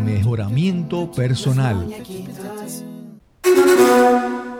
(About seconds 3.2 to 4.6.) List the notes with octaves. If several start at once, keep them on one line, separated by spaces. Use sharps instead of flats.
F#4
C#4
F#4
B3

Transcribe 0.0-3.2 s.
mejoramiento personal.